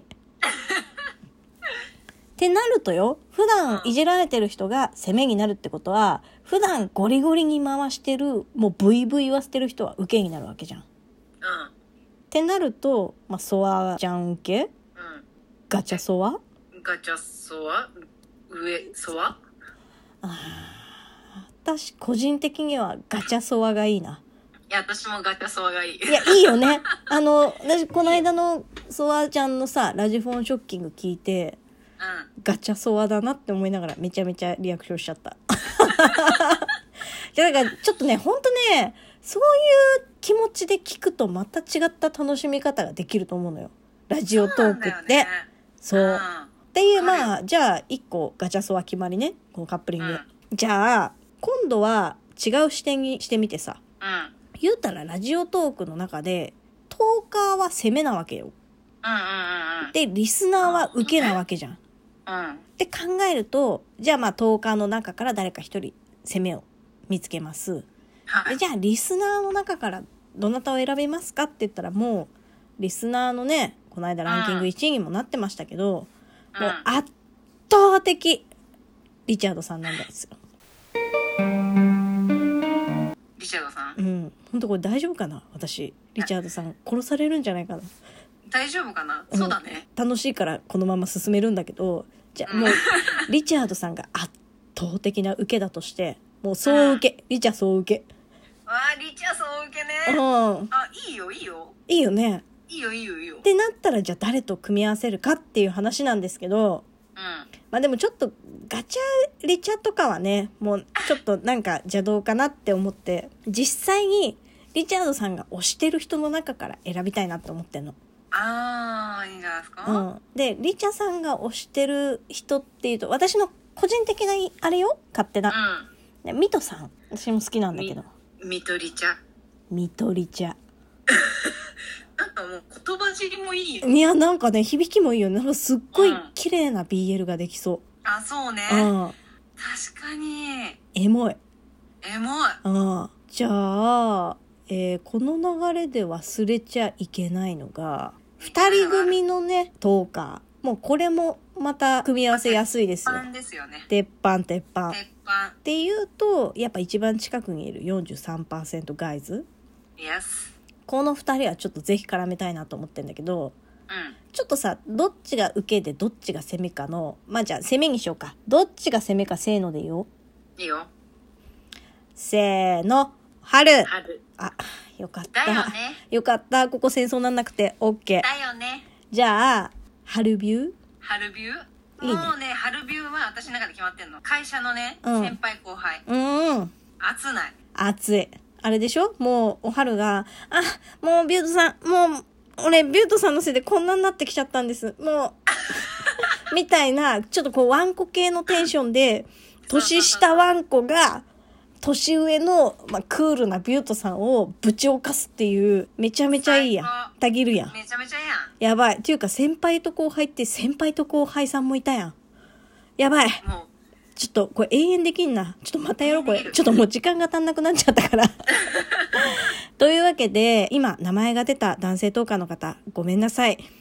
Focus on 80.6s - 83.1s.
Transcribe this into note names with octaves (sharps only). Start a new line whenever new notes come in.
A#4
D5
G3
G3
D4
D#4
D#2